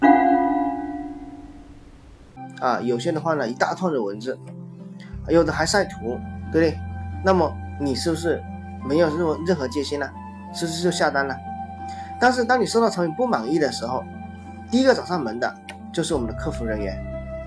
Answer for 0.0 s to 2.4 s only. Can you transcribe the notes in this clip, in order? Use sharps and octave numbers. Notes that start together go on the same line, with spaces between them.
C#4 D4 F4 F5 F#5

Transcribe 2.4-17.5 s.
啊，有些的话呢，一大串的文字，有的还晒图，对不对？那么你是不是没有任何任何戒心呢？是不是就下单了？但是当你收到产品不满意的时候，第一个找上门的就是我们的客服人员。